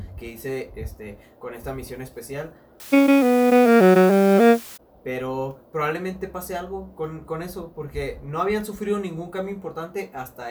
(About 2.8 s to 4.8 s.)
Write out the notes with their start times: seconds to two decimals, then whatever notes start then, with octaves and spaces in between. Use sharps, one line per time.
2.93 C#4
3.08 C#4
3.22 B3
3.51 B3
3.66 A#3
3.81 F#3
3.95 F#3
4.10 G3
4.39 A#3